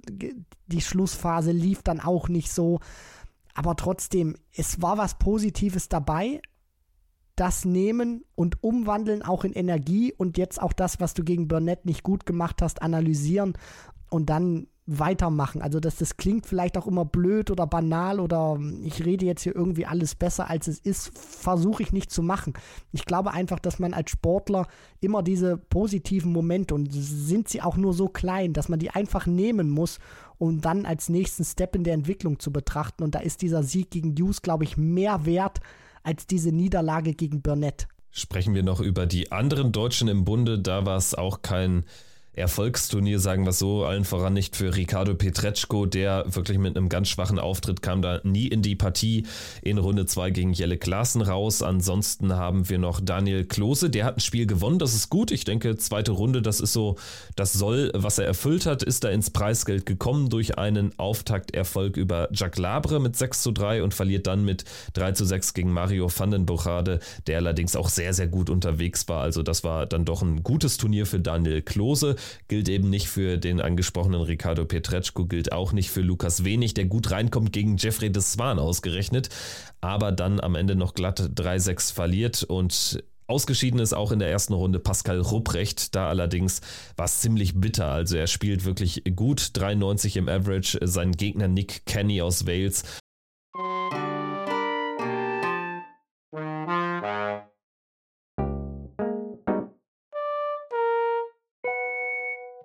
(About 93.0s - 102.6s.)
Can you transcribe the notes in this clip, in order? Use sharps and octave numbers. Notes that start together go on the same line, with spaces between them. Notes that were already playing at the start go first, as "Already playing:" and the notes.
F#3 C6
D3 G3 F#4 D5
D4 A#4 B5
B2 A#3 G4 A5
F3
D#3
F3
G#2
C#2 G4
G#3 A#3
G3 G#3 B3 D#4 F#4
D5
A#4
B4 F#5 C#7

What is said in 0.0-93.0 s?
Die Schlussphase lief dann auch nicht so, aber trotzdem, es war was Positives dabei das nehmen und umwandeln auch in Energie und jetzt auch das, was du gegen Burnett nicht gut gemacht hast, analysieren und dann weitermachen. Also das, das klingt vielleicht auch immer blöd oder banal oder ich rede jetzt hier irgendwie alles besser, als es ist, versuche ich nicht zu machen. Ich glaube einfach, dass man als Sportler immer diese positiven Momente und sind sie auch nur so klein, dass man die einfach nehmen muss, um dann als nächsten Step in der Entwicklung zu betrachten. Und da ist dieser Sieg gegen Hughes, glaube ich, mehr wert, als diese Niederlage gegen Burnett. Sprechen wir noch über die anderen Deutschen im Bunde. Da war es auch kein Erfolgsturnier, sagen wir so, allen voran nicht für Ricardo Petretschko, der wirklich mit einem ganz schwachen Auftritt kam da nie in die Partie in Runde 2 gegen Jelle Klaassen raus. Ansonsten haben wir noch Daniel Klose, der hat ein Spiel gewonnen, das ist gut. Ich denke, zweite Runde, das ist so, das soll, was er erfüllt hat, ist da ins Preisgeld gekommen durch einen Auftakterfolg über Jacques Labre mit 6 zu 3 und verliert dann mit 3 zu 6 gegen Mario van den Bochade, der allerdings auch sehr, sehr gut unterwegs war. Also das war dann doch ein gutes Turnier für Daniel Klose gilt eben nicht für den angesprochenen Ricardo Petretschko, gilt auch nicht für Lukas Wenig, der gut reinkommt gegen Jeffrey de Swan ausgerechnet, aber dann am Ende noch glatt 3-6 verliert und Ausgeschieden ist auch in der ersten Runde Pascal Rupprecht, da allerdings war es ziemlich bitter. Also er spielt wirklich gut, 93 im Average. Sein Gegner Nick Kenny aus Wales